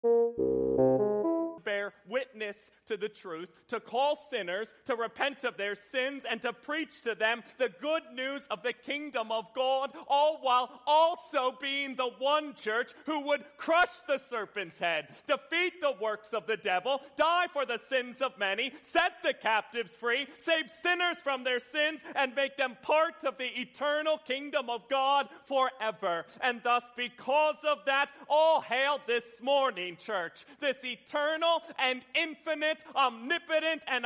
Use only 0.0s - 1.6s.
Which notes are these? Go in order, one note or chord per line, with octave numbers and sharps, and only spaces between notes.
A#3
C2
C3
G#3
E4